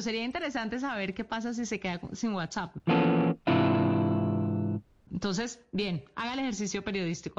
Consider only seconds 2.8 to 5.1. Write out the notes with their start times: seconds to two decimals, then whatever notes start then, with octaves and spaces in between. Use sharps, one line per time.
2.87 E3 F3 A#3 B3 C#4 A4
3.47 G#2 C3 E3 D4 E4 F4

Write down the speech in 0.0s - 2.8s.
sería interesante saber qué pasa si se queda sin WhatsApp.